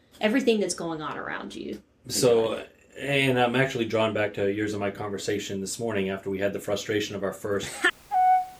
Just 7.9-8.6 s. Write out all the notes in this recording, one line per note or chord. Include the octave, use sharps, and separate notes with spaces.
G#5
F#5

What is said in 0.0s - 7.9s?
everything that's going on around you? So, and I'm actually drawn back to years of my conversation this morning after we had the frustration of our first